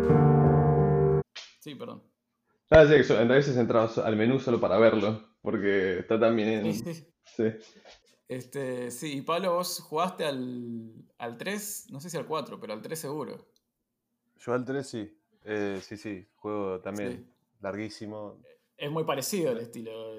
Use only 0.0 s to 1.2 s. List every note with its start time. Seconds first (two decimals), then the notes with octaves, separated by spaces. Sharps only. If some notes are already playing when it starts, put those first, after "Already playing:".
Already playing: D#2 G3 A#3
0.09 D3
0.44 D#2
0.77 G3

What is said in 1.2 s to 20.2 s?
Sí, perdón. Ah, sí, a veces entraba so- al menú solo para verlo, porque está también en... Sí, sí. Sí. Este, sí, y Pablo, vos jugaste al, al 3, no sé si al 4, pero al 3 seguro. Yo al 3 sí. Eh, sí, sí. Juego también Sí. larguísimo. Es muy parecido el estilo.